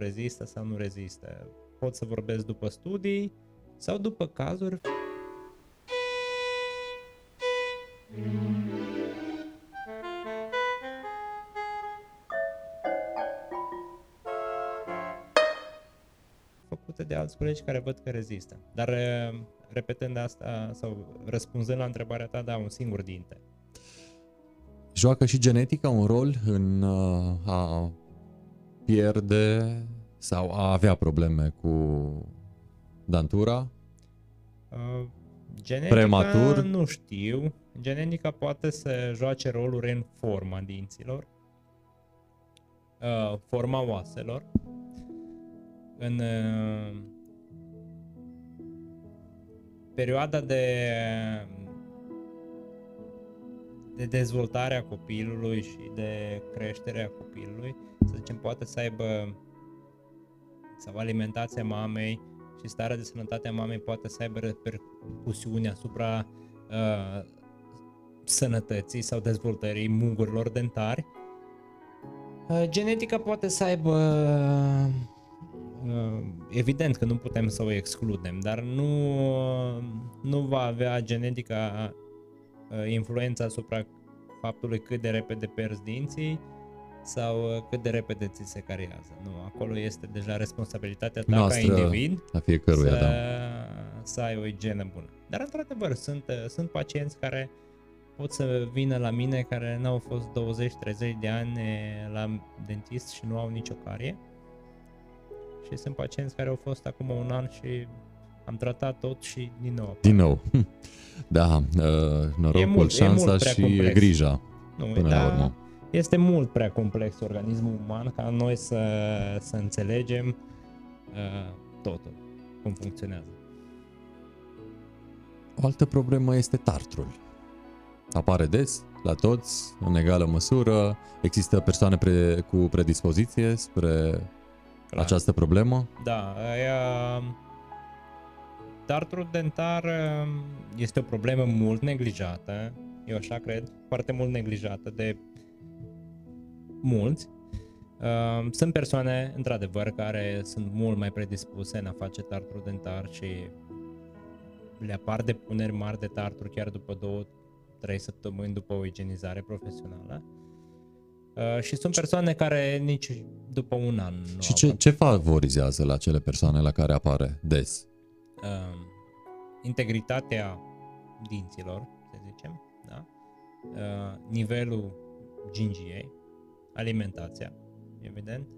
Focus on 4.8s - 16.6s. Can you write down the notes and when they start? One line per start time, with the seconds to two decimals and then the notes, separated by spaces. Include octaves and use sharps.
4.85 D4 E4 F#4 G#4 C#5
5.89 B4
7.40 B4
8.07 A2 G#3 A3
8.63 D4 E4 G4 A4 B4
9.04 D#4 F#5 G5
9.74 G5
9.86 A3
10.02 F4
10.25 A3
10.53 B4
10.82 C4
11.04 G#4
11.55 G#4
11.83 G#4
12.30 C#5 E5 D#6
12.84 D4 E4 C5 C#5 D#5 F#5
13.16 C#5 D5 G5 A5
13.51 F4 G5 B5
13.72 F4
14.26 F4 A4 C#5 E5 F5
14.87 G2 F3 F4 C#5 E5
15.36 D#5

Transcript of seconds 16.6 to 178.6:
făcute de alți colegi care văd că rezistă. Dar uh, repetând asta sau răspunzând la întrebarea ta, da, un singur dinte. Joacă și genetica un rol în uh, a pierde sau a avea probleme cu dantura? Uh, Genetica Prematur? nu știu. Genetica poate să joace roluri în forma dinților, uh, forma oaselor, în uh, perioada de de dezvoltare a copilului și de creștere a copilului, să zicem, poate să aibă sau alimentația mamei și starea de sănătate a mamei poate să aibă repercusiuni asupra uh, sănătății sau dezvoltării mungurilor dentari. Uh, genetica poate să aibă uh, evident că nu putem să o excludem, dar nu, nu va avea genetica uh, influența asupra faptului cât de repede pierzi dinții sau uh, cât de repede ți se cariază. Nu, acolo este deja responsabilitatea ta Noastră, ca individ A fiecăruia, să, da. să ai o igienă bună. Dar într-adevăr sunt, uh, sunt pacienți care pot să vină la mine care n-au fost 20-30 de ani eh, la dentist și nu au nicio carie. Și sunt pacienți care au fost acum un an și am tratat tot și din nou. Din nou. Da, uh, norocul, mult- e șansa mult prea și complex. grija Nu, până la dar urmă. Este mult prea complex organismul uman ca noi să, să înțelegem uh, totul, cum funcționează. O altă problemă este tartrul. Apare des, la toți, în egală măsură. Există persoane pre- cu predispoziție spre Clar. această problemă? Da, aia... Tartrul dentar um, este o problemă mult neglijată, eu așa cred, foarte mult neglijată de mulți. Um, Sunt persoane, într-adevăr, care sunt mult mai predispuse în a face tartrul dentar și le apar depuneri mari de tartru chiar după două, trei săptămâni după o igienizare profesională. Uh, și sunt persoane care nici după un an nu Și au ce, ce favorizează la cele persoane la care apare des? uh, integritatea dinților, să zicem, da? uh, nivelul gingiei, alimentația, evident,